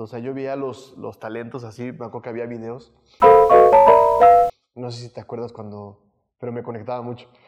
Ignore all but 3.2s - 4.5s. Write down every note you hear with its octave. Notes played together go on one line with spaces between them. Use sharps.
A4 A#4 C5 F5 B5 E6
F#4 A4 B4 D#5 F5 C#6
C#5 A5 A#5
A#4 D5 E5 A#5 B5
B4 F5 E6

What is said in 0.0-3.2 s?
O sea, yo veía los, los talentos así, me acuerdo que había videos,